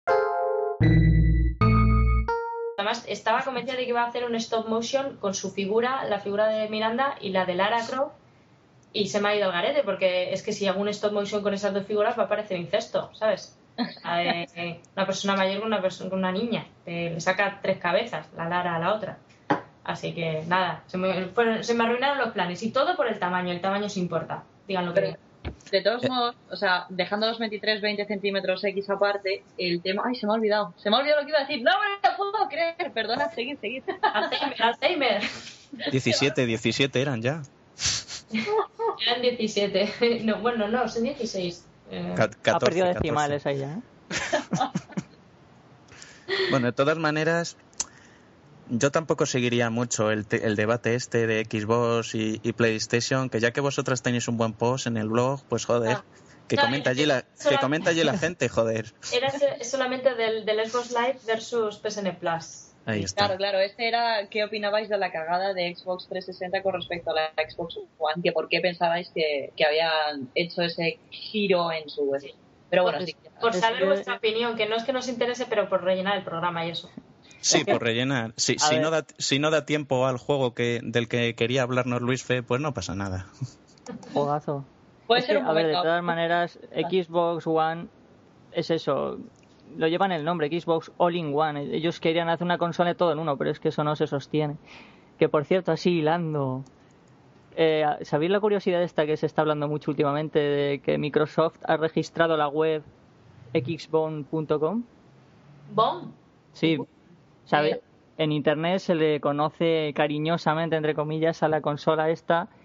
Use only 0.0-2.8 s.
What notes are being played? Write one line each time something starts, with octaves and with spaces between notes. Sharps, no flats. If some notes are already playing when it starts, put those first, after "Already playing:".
G#4 A4 C5 F5
A#1 D#3 E3 B6
A#1 A3 D#6 C#7
A#4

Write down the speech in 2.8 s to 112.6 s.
Además, estaba convencida de que iba a hacer un stop motion con su figura, la figura de Miranda y la de Lara Croft. Y se me ha ido al garete, porque es que si hago un stop motion con esas dos figuras va a parecer incesto, ¿sabes? De una persona mayor con una, persona, con una niña. Eh, le saca tres cabezas, la Lara a la otra. Así que nada, se me, fueron- se me arruinaron los planes. Y todo por el tamaño. El tamaño se importa. Digan lo que digan. De todos modos, o sea, dejando los 23-20 centímetros X aparte, el tema... Ay, se me ha olvidado. Se me ha olvidado lo que iba a decir. No me lo puedo creer. Perdona, seguid, seguid. Alzheimer, Alzheimer. 17, 17 eran ya. Eran 17. No, bueno, no, son 16. Eh, Ca- 14, ha perdido 14. decimales ahí ya. ¿eh? Bueno, de todas maneras, yo tampoco seguiría mucho el, te- el debate este de Xbox y, y PlayStation, que ya que vosotras tenéis un buen post en el blog, pues joder, Ah. que No, comenta allí la, que comenta allí la gente, joder. Era solamente del, del Xbox Live versus PSN Plus. Ahí está. Claro, claro, este era qué opinabais de la cagada de Xbox 360 con respecto a la Xbox One, que por qué pensabais que, que habían hecho ese giro en su... Pero bueno, sí. Por saber vuestra opinión, que no es que nos interese, pero por rellenar el programa y eso. Sí, por rellenar. Si, no da, si no da tiempo al juego que del que quería hablarnos Luis Fe, pues no pasa nada. Juegazo. Puede Es ser que, un a ver, de todas maneras, Xbox One es eso. Lo llevan el nombre, Xbox All in One. Ellos querían hacer una consola todo en uno, pero es que eso no se sostiene. Que por cierto, así hilando. Eh, ¿Sabéis la curiosidad esta que se está hablando mucho últimamente de que Microsoft ha registrado la web xbone.com? ¡Bom! Sí, ¿sabe? En internet se le conoce cariñosamente, entre comillas, a la consola esta